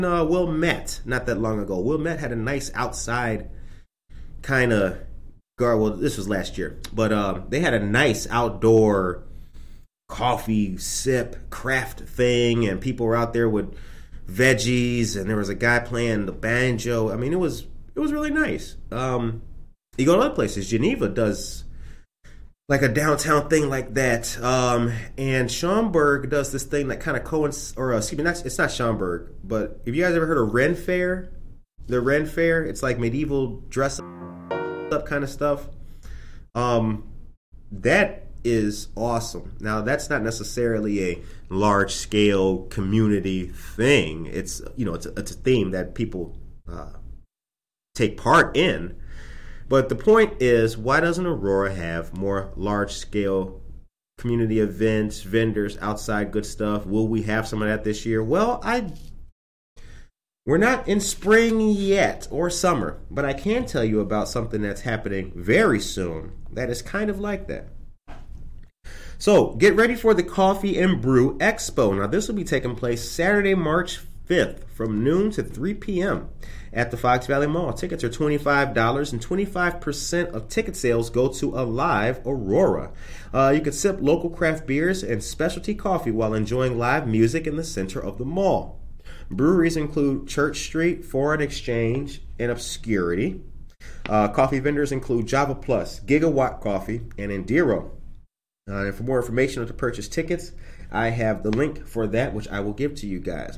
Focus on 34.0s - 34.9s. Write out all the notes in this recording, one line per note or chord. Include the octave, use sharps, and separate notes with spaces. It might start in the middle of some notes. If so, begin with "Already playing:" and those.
Already playing: F2 F3
F2
D#3 F#4 A#4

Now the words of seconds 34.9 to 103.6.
up kind of stuff. Um, that is awesome. Now, that's not necessarily a large scale community thing. It's you know, it's a, it's a theme that people uh, take part in. But the point is, why doesn't Aurora have more large scale community events, vendors, outside good stuff? Will we have some of that this year? Well, I we're not in spring yet or summer, but I can tell you about something that's happening very soon that is kind of like that. So, get ready for the Coffee and Brew Expo. Now, this will be taking place Saturday, March 5th from noon to 3 p.m. at the Fox Valley Mall. Tickets are $25 and 25% of ticket sales go to Alive Aurora. Uh, you can sip local craft beers and specialty coffee while enjoying live music in the center of the mall. Breweries include Church Street, Foreign Exchange, and Obscurity. Uh, coffee vendors include Java Plus, Gigawatt Coffee, and Indiro. Uh, and for more information or to purchase tickets, I have the link for that, which I will give to you guys.